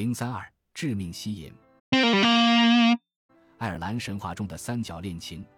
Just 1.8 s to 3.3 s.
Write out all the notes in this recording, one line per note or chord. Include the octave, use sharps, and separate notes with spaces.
C4
A#3
G3
A#3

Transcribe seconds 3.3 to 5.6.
爱尔兰神话中的三角恋情。